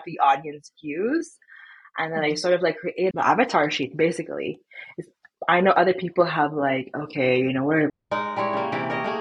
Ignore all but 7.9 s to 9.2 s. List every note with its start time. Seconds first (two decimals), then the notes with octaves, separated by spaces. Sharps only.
8.11 G#3 D#4 A#4
8.36 G3 G#3 E4 C#5
8.53 C#3 A#3
8.72 C3 E3 E4 G4
8.90 A#4 C#5 D#5
9.04 A3 A#3 G#4